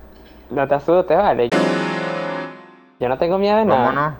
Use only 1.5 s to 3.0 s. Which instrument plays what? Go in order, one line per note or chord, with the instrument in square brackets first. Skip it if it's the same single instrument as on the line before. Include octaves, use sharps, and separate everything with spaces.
[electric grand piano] E3 F#3 G#3 C4 D4 F4